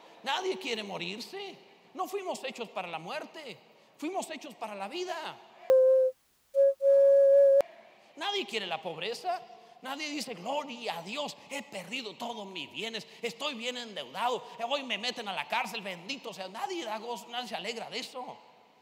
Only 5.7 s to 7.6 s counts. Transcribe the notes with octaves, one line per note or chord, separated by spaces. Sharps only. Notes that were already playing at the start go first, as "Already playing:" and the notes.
Already playing: C5
C#5
C#5